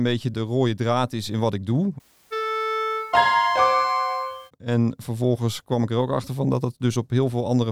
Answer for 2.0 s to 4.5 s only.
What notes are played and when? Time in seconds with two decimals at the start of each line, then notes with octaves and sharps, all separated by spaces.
2.32 A4
3.13 F5 A#5 C6 G#6
3.55 C5 F#5 D6